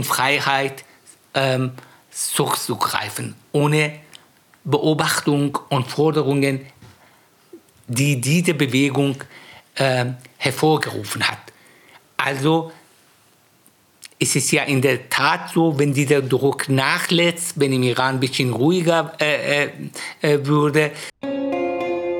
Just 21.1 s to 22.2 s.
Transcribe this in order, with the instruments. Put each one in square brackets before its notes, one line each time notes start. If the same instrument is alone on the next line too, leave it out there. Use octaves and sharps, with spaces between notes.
[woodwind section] F2 F3 [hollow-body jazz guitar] C#4
[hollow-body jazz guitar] F4
F4